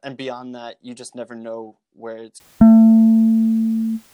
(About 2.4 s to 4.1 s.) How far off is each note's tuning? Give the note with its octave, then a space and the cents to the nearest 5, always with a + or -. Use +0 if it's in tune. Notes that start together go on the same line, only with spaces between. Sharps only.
A3 +30